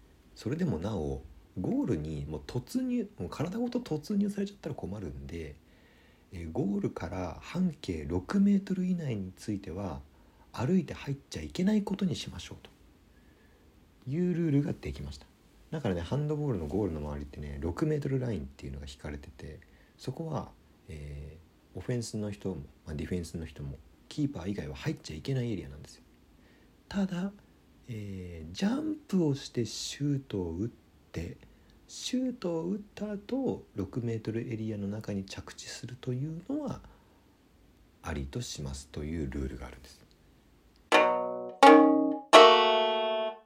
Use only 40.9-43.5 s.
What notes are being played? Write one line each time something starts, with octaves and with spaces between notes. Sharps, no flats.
B2 F#3
D#3 C#4
A3 A#3 F#4 E5